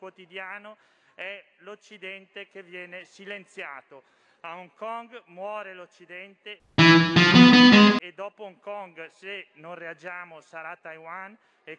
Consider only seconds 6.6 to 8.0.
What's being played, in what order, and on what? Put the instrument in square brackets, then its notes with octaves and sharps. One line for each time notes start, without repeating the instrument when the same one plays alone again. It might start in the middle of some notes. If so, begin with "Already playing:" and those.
[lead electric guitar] E3
F3
B3
B3
G#3